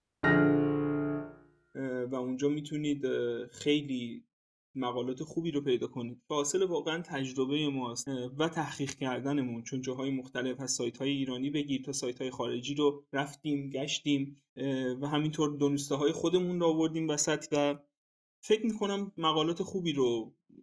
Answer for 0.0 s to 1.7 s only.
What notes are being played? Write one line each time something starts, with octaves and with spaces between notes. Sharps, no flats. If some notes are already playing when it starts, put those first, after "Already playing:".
A#1 D3 G#4 F6 A#6